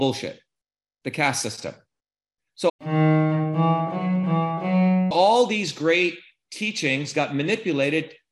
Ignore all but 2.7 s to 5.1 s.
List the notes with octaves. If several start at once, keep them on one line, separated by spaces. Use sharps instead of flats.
D#3
E3
F#3
E3
F#3